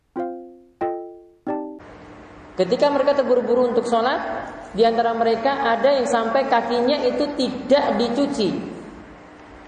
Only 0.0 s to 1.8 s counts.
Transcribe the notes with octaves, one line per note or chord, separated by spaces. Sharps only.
C4 F4 C5 F5
F4 A4 D#5 G5
C4 D#4 G4 D5 A5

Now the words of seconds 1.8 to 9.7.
Ketika mereka terburu-buru untuk sholat, di antara mereka ada yang sampai kakinya itu tidak dicuci.